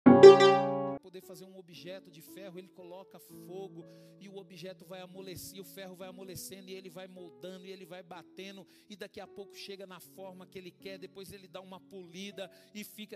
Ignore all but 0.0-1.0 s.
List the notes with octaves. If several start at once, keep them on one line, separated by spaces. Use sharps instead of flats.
C#3 G3 C#4
G4
G4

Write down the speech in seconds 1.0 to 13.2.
poder fazer um objeto de ferro, ele coloca fogo e o objeto vai amolecer, o ferro vai amolecendo e ele vai moldando e ele vai batendo e daqui a pouco chega na forma que ele quer, depois ele dá uma polida e fica